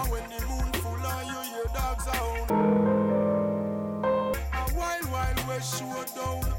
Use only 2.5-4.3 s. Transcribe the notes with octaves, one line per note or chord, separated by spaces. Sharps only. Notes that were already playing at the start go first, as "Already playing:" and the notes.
Already playing: G#2 E3 G#3 A4 A#4
B4
C5
D5
C5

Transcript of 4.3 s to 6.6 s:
A wild, wild west showdown.